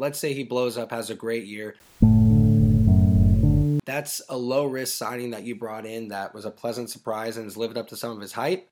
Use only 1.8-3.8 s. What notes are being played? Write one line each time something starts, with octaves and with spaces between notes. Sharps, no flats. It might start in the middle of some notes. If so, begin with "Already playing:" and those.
F#1 A2 A3
D3
F#1
F#2
F#1
D3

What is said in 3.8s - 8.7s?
That's a low risk signing that you brought in that was a pleasant surprise and has lived up to some of his hype.